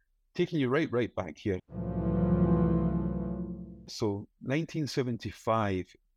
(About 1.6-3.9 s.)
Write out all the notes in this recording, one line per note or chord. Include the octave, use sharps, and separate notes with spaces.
C2 F#2 A2 E3 F3